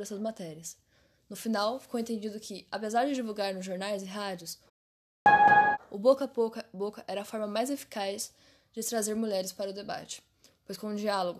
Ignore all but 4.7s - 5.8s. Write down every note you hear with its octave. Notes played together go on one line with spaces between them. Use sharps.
G#5
G#5